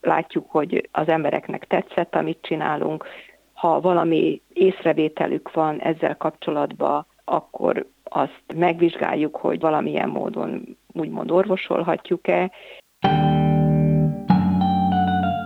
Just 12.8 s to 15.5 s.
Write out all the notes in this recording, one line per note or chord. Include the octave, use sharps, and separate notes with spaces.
D#2 D3 G3 G5
F#2 D3 F#3 A3 G#5
G5
F#5
F#5
F5